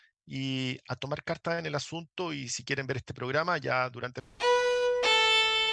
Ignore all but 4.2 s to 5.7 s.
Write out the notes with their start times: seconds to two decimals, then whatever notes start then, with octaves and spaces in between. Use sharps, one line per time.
4.40 B4
5.03 A4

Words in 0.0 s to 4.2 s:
y a tomar carta en el asunto y si quieren ver este programa ya durante